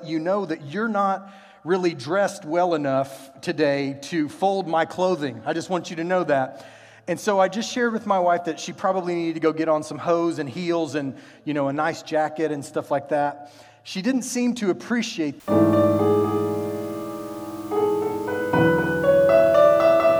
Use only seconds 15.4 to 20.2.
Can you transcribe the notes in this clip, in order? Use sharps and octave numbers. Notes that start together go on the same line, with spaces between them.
G#2 E3 A3 D5
D5
G#4
G#4
G#4
A4
A4
B4
E2 D3 F#3 B4
B4
C#5
E5
D5
E5
E5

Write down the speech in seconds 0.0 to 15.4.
you know that you're not really dressed well enough today to fold my clothing. I just want you to know that. And so I just shared with my wife that she probably needed to go get on some hose and heels and, you know, a nice jacket and stuff like that. She didn't seem to appreciate